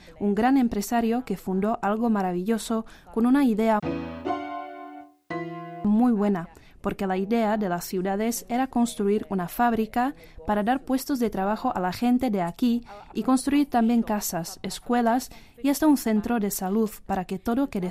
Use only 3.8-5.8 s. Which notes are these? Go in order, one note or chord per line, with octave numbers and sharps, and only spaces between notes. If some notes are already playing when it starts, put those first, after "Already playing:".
E2 B3 C#4 E4 D#7
D4 F#4 F5 F#5 C6
E3 F4 C6 B6